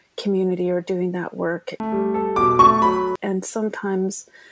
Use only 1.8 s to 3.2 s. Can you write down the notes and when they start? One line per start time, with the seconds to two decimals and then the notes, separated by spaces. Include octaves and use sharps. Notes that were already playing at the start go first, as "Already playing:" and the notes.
Already playing: A3
1.92 G3
2.14 A4
2.36 B2 D6
2.59 A3 C#6
2.81 F#3 B5